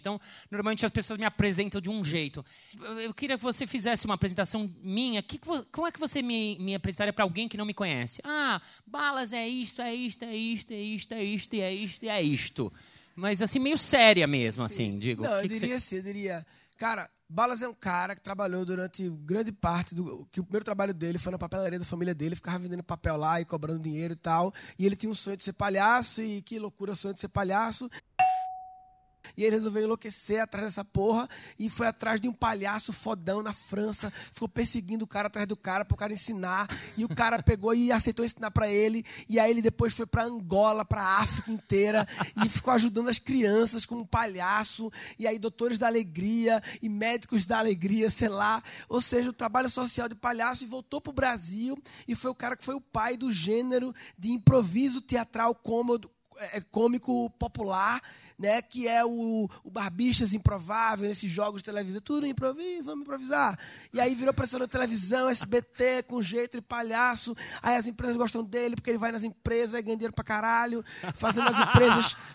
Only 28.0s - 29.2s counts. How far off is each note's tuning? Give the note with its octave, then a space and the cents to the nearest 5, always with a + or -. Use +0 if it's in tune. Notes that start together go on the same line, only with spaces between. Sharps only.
F#5 +15